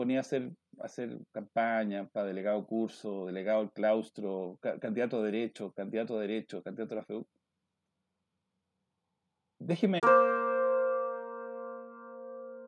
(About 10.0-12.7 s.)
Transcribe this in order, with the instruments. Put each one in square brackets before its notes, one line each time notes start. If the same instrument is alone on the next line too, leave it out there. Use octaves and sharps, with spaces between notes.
[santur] A#3 C5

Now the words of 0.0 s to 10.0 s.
ponía a hacer, a hacer campaña para delegado curso, delegado al claustro, candidato a derecho, candidato a derecho, candidato a la FEU déjeme